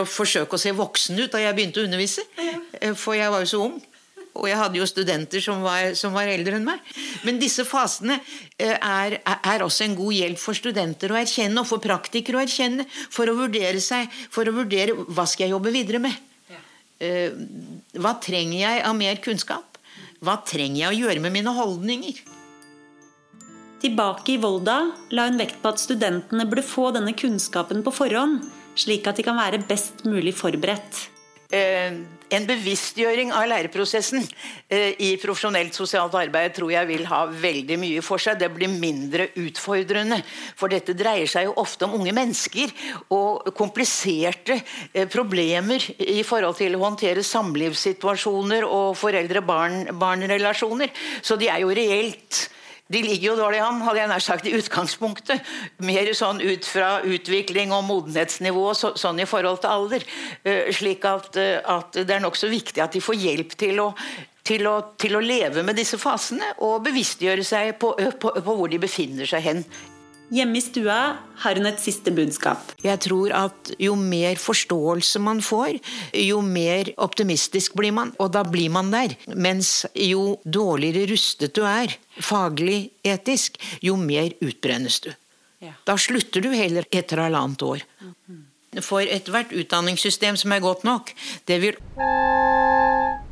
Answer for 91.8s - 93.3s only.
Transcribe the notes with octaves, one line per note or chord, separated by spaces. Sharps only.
C4 G#5 A5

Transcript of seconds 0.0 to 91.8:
forsøke å se voksen ut da jeg begynte å undervise. Eh, For jeg var jo så ung. Og jeg hadde jo studenter som var, som var eldre enn meg. Men disse fasene er, er også en god hjelp for studenter å erkjenne, og for praktikere å erkjenne, for å vurdere seg, for å vurdere hva skal jeg jobbe videre med. Hva trenger jeg av mer kunnskap? Hva trenger jeg å gjøre med mine holdninger? Tilbake i Volda la hun vekt på at studentene burde få denne kunnskapen på forhånd, slik at de kan være best mulig forberedt. eh, en bevisstgjøring av læreprosessen eh, i profesjonelt sosialt arbeid tror jeg vil ha veldig mye for seg. Det blir mindre utfordrende. For dette dreier seg jo ofte om unge mennesker og kompliserte eh, problemer i forhold til å håndtere samlivssituasjoner og foreldre-barn-relasjoner. Så de er jo reelt de ligger jo dårlig an, hadde jeg nær sagt, i utgangspunktet. Mer sånn ut fra utvikling og modenhetsnivå så, sånn i forhold til alder. Uh, slik at, eh, at det er nokså viktig at de får hjelp til å, til, å, til å leve med disse fasene og bevisstgjøre seg på, på, på hvor de befinner seg hen. Hjemme i stua har hun et siste budskap. Jeg tror at jo mer forståelse man får, jo mer optimistisk blir man, og da blir man der. Mens jo dårligere rustet du er, faglig, etisk, jo mer utbrennes du. Ja. Da slutter du heller etter halvannet år. For ethvert utdanningssystem som er godt nok, det vil